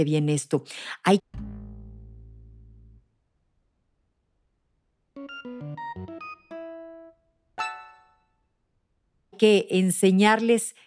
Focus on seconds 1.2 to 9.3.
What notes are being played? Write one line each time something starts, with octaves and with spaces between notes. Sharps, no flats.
A1 G#3
C#4
F6
B3
D3
A#5
F#2
E4
D#6
E4
F#5 A5 E6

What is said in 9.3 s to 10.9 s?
que enseñarles